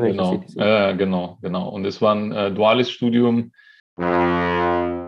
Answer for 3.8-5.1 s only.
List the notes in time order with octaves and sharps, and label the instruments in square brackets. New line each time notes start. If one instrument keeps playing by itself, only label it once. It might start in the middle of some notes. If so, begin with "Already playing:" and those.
[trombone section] F2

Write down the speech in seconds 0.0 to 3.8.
Genau, äh, genau, genau. Und es war ein äh, duales Studium,